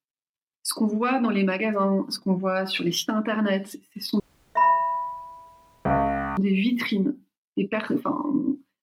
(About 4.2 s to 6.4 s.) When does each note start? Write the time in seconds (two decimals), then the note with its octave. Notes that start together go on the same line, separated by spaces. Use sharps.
4.55 E5 B5
5.85 C#2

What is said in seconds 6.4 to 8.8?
des vitrines. Des enfin, on